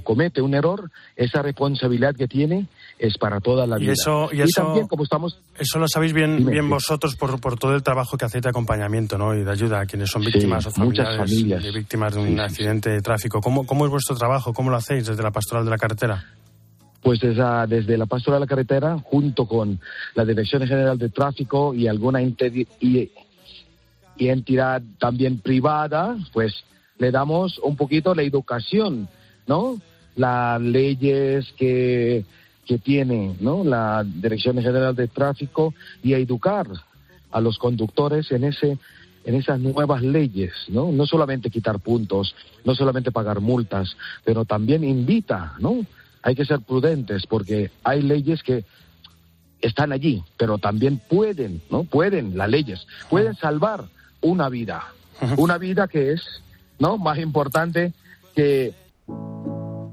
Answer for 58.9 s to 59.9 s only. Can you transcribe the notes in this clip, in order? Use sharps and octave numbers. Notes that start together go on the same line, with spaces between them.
A2 E3 A3 C#4
A2 E3 A3 C#4